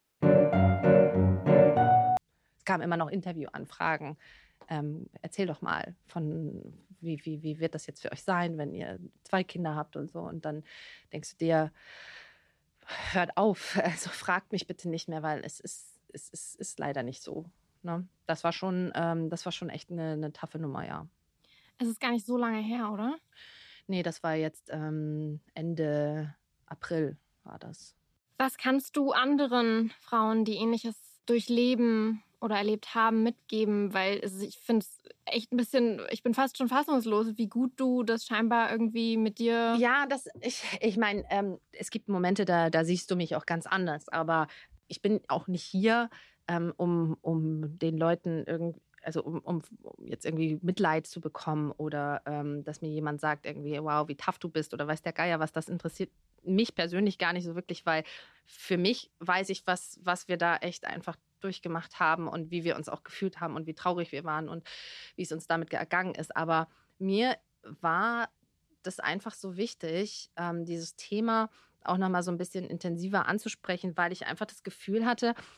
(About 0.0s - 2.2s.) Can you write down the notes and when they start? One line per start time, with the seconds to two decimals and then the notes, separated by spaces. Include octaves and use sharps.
0.22 D3 F#3 A#3 D4
0.53 F#2 F5
0.83 D3 F#3 A#3 D4
1.14 F#2
1.46 D3 F#3 A#3 D4
1.76 A#2 F#5